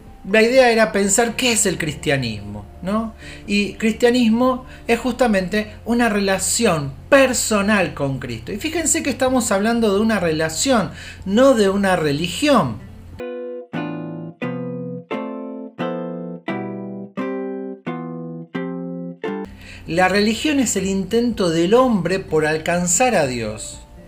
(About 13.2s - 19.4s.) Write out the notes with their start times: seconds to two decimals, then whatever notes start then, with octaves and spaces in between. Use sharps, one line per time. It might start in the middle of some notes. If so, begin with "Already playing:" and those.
Already playing: B3 F4 B4
13.73 A2 E3 B3 D4 F4
14.42 C3 F3 B3 F4 B4
15.11 A3 C4 F4 A4 D5
15.79 F3 B3 E4 A4 C5
16.48 B2 G3 B3 E4 G4
17.17 G3 C4 G4
17.87 E3 B3 F4
18.55 F3 C4 G4
19.24 G3 D4 F4 A4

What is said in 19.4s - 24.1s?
La religión es el intento del hombre por alcanzar a Dios.